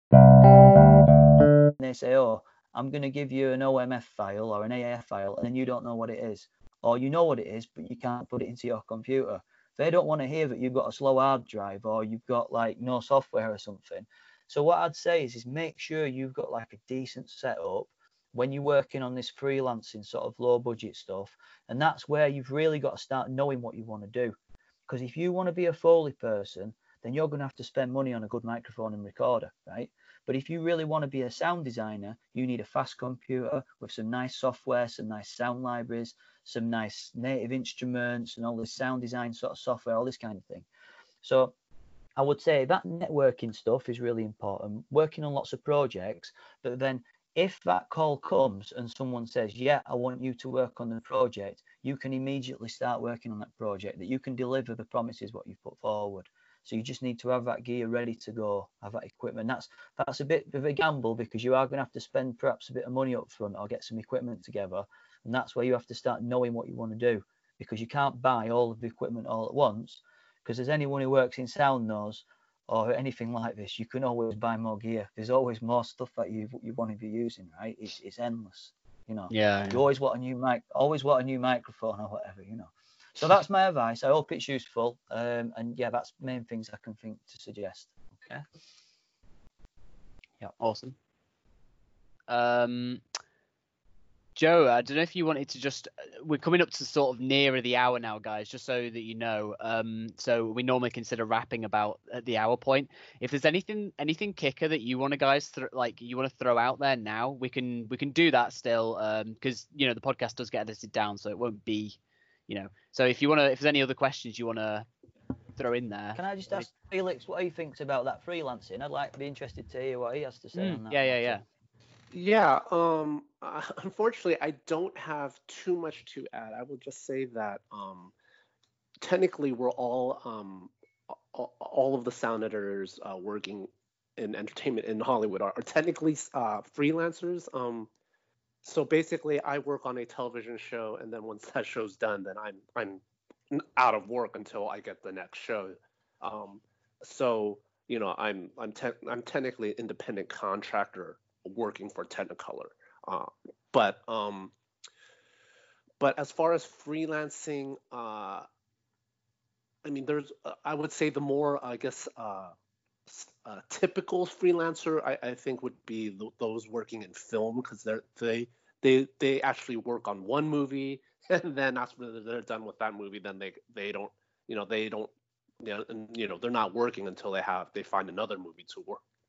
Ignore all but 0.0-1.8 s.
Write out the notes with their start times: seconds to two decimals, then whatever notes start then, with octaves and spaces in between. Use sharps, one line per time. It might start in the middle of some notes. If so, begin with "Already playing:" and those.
0.13 C2
0.44 G3
0.76 D2
1.08 D2
1.40 D3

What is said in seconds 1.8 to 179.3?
they say, oh, I'm going to give you an OMF file or an AAF file, and then you don't know what it is. Or you know what it is, but you can't put it into your computer. They don't want to hear that you've got a slow hard drive or you've got like no software or something. So what I'd say is, is make sure you've got like a decent setup when you're working on this freelancing sort of low budget stuff. And that's where you've really got to start knowing what you want to do. Because if you want to be a Foley person, then you're going to have to spend money on a good microphone and recorder, right? But if you really want to be a sound designer, you need a fast computer with some nice software, some nice sound libraries, some nice native instruments, and all this sound design sort of software, all this kind of thing. So I would say that networking stuff is really important, working on lots of projects, but then if that call comes and someone says, Yeah, I want you to work on the project, you can immediately start working on that project, that you can deliver the promises what you've put forward. So you just need to have that gear ready to go, have that equipment. That's that's a bit of a gamble because you are going to have to spend perhaps a bit of money up front or get some equipment together. And that's where you have to start knowing what you want to do because you can't buy all of the equipment all at once. Because as anyone who works in sound knows, or anything like this, you can always buy more gear. There's always more stuff that you you want to be using, right? It's it's endless, you know. Yeah. You always want a new mic, always want a new microphone or whatever, you know. So that's my advice. I hope it's useful. Um, and yeah, that's main things I can think to suggest. Okay. Yeah. Awesome. Um, Joe, I don't know if you wanted to just. We're coming up to sort of nearer the hour now, guys. Just so that you know. Um, so we normally consider wrapping about at the hour point. If there's anything, anything kicker that you want to guys th- like you want to throw out there now, we can we can do that still. Um, because you know the podcast does get edited down, so it won't be, you know. So if you want to, if there's any other questions you want to throw in there. Can I just ask Felix what he thinks about that freelancing? I'd like to be interested to hear what he has to say Mm, on that. yeah, yeah, yeah. Yeah, um, unfortunately, I don't have too much to add. I will just say that um, technically, we're all um, all of the sound editors uh, working in entertainment in Hollywood are, are technically uh, freelancers. Um, so basically, I work on a television show, and then once that show's done, then I'm I'm out of work until I get the next show. Um, so you know, I'm I'm te- I'm technically an independent contractor working for Technicolor. Uh, but um, but as far as freelancing, uh, I mean, there's uh, I would say the more I guess uh, uh, typical freelancer I, I think would be th- those working in film because they they they actually work on one movie and then after they're done with that movie then they they don't you know they don't you know, and, you know they're not working until they have they find another movie to work